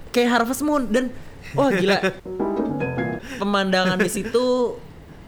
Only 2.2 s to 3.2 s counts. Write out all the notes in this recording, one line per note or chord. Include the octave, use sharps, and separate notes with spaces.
F#3
G3 G#3 D#4 E4 G4
A3 A#3 C#4 D#4
D3 B3 C#4
F1 B4 G#6 D#7
C2 A#2 E3 F5 G#6 C7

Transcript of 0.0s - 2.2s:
kayak Harvest Moon dan wah gila